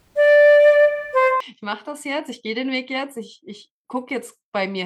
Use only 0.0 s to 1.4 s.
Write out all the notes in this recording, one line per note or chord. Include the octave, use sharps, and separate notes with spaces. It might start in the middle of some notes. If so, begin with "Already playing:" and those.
D5
C5